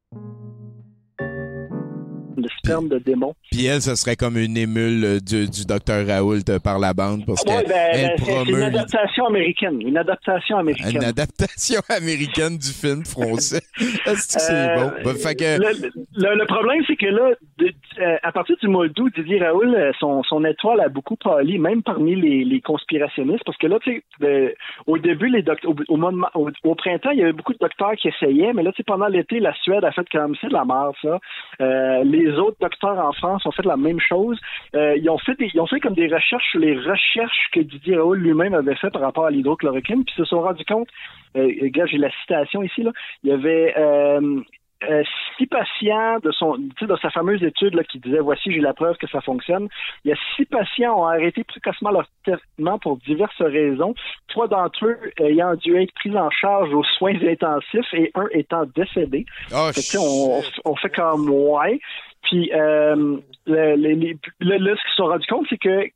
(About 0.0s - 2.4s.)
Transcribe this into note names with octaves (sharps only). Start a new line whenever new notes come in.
A#2 G#3
D#2 C#3 A#3 G4 C#5 A6
D3 E3 F#3 A3 B3 D4